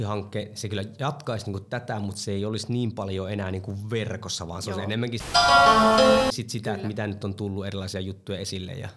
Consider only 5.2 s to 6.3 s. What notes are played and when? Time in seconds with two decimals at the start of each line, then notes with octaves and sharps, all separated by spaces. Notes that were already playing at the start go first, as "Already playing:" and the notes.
5.34 F5 G5 G#5 B5 D6
5.48 C#4
5.66 A3
5.98 C4 G#5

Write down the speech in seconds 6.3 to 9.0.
sit sitä, että mitä nyt on tullut erilaisia juttuja esille. Ja...